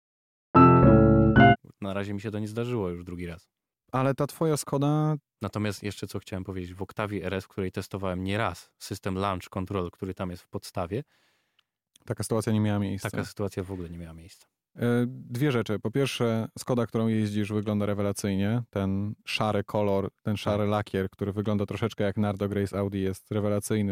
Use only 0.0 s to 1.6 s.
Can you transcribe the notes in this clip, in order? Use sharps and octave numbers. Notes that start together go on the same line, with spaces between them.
F2 C3 E6
C#2 A2 C#4
C2 A2 C3 F5 F#6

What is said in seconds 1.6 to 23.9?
Na razie mi się to nie zdarzyło już drugi raz. Ale ta twoja Skoda... Natomiast jeszcze co chciałem powiedzieć, w Octavii RS, w której testowałem nieraz system Launch Control, który tam jest w podstawie. Taka sytuacja nie miała miejsca. Taka sytuacja w ogóle nie miała miejsca. E, dwie rzeczy. Po pierwsze, Skoda, którą jeździsz, wygląda rewelacyjnie. Ten szary kolor, ten szary lakier, który wygląda troszeczkę jak Nardo Grace Audi, jest rewelacyjny.